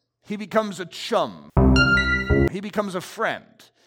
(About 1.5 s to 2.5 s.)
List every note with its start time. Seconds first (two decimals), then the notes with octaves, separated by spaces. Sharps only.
1.57 C2
1.76 F6
1.97 B6
2.30 C#2